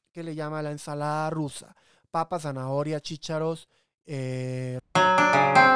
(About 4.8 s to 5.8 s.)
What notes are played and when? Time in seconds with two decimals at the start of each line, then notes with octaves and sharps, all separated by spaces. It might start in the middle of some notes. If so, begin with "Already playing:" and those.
4.95 F#3
5.18 D4
5.33 C#3
5.55 C4